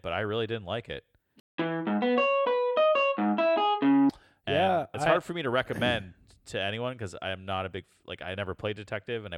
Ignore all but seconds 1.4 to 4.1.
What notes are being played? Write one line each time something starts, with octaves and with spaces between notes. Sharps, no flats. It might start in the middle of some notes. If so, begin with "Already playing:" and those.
E3
G#2
B3
C#5
B4
D#5
C#5
G#2
E4
G#4
C#3